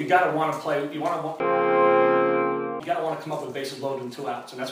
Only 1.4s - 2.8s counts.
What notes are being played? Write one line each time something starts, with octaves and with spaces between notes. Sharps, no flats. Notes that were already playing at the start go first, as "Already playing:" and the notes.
Already playing: C#3 F3 A#3 C4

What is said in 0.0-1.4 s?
You got to want to play. You want to.